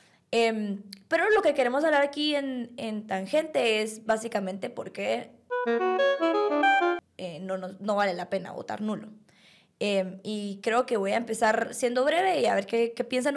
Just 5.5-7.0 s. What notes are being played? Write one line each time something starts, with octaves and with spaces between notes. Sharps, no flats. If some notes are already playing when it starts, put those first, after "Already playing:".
B4
A#3
F#4
C#5
E4
G#4
D4
G5
F4